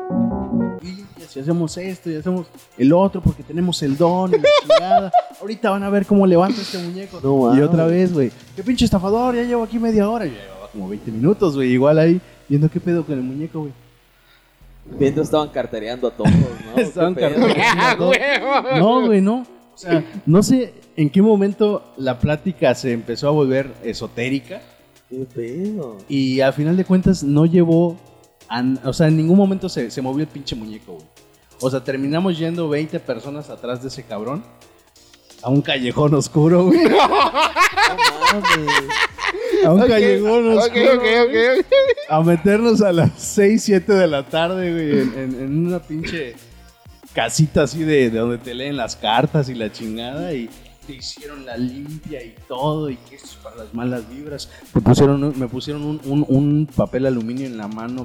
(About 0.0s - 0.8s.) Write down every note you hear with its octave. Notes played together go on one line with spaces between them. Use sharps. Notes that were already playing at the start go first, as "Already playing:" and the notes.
Already playing: F#4
A#2 F#3
C2
A#2 F#3
A#4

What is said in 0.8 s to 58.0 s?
limpias y hacemos esto y hacemos el otro porque tenemos el don y la chingada. Ahorita van a ver cómo levanta este muñeco. No, y otra vez, güey, qué pinche estafador, ya llevo aquí media hora. Yo llevaba como 20 minutos, güey, igual ahí, viendo qué pedo con el muñeco, güey. Viendo estaban cartereando a todos, ¿no? Estaban ¿Qué pedo? cartereando. ¡Ah! No, güey, no. O sea, no sé en qué momento la plática se empezó a volver esotérica. ¿Qué pedo? Y al final de cuentas no llevó. a- o sea, en ningún momento se, se movió el pinche muñeco, güey. O sea, terminamos yendo 20 personas atrás de ese cabrón. a un callejón oscuro, güey. No mames. A un callejón oscuro. A meternos a las 6, 7 de la tarde, güey, en, en- en una pinche casita así de, de donde te leen las cartas y la chingada y te hicieron la limpia y todo y que esto es para las malas vibras. Me pusieron, un- me pusieron un, un- un papel aluminio en la mano